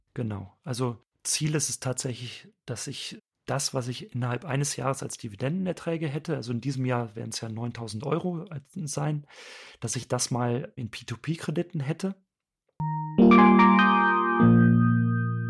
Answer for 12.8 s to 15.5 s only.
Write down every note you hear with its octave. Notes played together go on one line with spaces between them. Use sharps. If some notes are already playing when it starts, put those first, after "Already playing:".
Already playing: D#3 A#5
G3 A#3 F4
D6
G#5 C6
A#5 D6
D#6 G6
A#2 F3 A#3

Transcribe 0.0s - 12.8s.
Genau. Also Ziel ist es tatsächlich, dass ich das, was ich innerhalb eines Jahres als Dividendenerträge hätte, also in diesem Jahr werden es ja 9000 Euro sein, dass ich das mal in P2P-Krediten hätte.